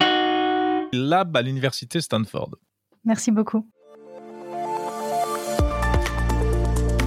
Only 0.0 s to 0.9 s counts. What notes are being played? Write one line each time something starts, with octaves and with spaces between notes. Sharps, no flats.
D#4 F#4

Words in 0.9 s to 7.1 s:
Lab à l'Université Stanford. Merci beaucoup.